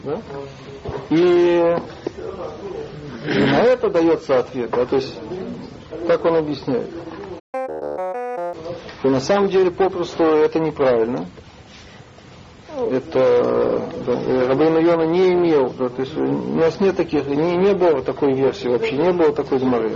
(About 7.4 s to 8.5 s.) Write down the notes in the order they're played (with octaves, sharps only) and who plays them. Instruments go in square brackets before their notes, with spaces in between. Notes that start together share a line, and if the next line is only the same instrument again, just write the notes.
[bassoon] C4
D#2
D2
F#3
B3
F3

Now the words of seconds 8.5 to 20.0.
И на самом деле попросту это неправильно. это да, Рабейн Йона не имел, да, то есть у нас нет таких, не, не было такой версии вообще, не было такой гморы.